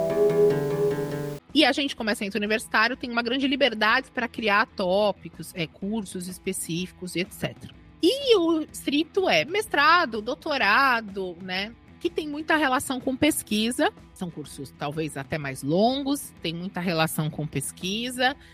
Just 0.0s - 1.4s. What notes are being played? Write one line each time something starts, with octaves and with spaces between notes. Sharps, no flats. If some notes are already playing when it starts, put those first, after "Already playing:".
Already playing: E3 G3
E2
E2
D3
E2
D3
D3